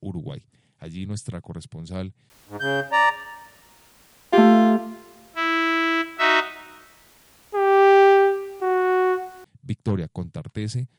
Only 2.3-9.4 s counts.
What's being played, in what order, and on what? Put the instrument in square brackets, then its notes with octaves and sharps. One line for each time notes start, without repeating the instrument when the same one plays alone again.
[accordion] G#2
C#3 G6
D5 A#5
[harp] A3 G4 [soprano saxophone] F4
[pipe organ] E4
D#4 F#4 E5
[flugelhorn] G4
F#4